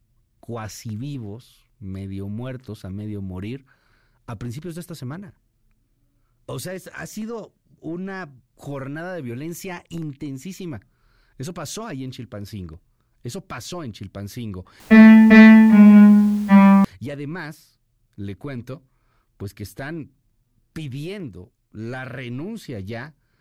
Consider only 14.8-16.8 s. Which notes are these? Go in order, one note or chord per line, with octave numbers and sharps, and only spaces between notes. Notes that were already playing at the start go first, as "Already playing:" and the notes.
A3
A3
G#3
G3